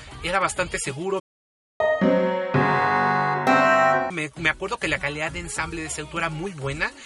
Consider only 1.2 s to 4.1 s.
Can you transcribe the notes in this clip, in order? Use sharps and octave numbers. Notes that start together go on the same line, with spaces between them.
D#5
F#3 C4
G1 F#4 G#4
C4 F#4 E5 G5